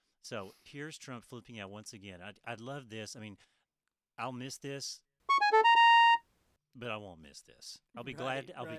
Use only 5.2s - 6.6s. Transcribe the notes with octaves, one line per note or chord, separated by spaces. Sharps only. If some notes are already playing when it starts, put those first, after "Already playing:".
C#6
G#5
A4
A#5
A#5